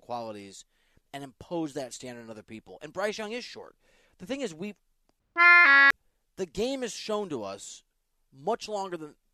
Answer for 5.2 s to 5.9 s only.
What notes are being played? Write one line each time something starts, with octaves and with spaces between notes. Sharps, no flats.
F4
C#4